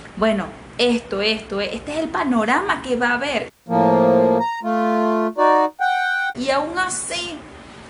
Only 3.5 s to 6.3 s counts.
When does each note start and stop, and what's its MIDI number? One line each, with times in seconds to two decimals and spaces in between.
3.69 4.38 45
3.69 4.38 53
3.69 4.38 58
4.40 4.59 82
4.63 5.27 57
4.63 5.27 65
5.38 5.65 63
5.38 5.65 66
5.38 5.65 74
5.80 6.29 78
5.80 6.29 79